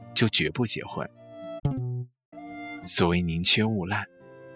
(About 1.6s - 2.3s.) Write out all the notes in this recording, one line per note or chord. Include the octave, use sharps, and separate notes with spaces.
C#3
C4
B2